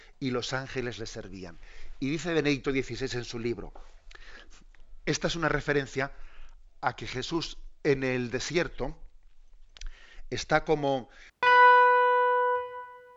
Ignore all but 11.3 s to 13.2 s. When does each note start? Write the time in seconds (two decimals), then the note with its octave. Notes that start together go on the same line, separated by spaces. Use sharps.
11.43 B4 B5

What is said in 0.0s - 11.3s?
y los ángeles le servían. Y dice Benedicto XVI en su libro, esta es una referencia a que Jesús en el desierto está como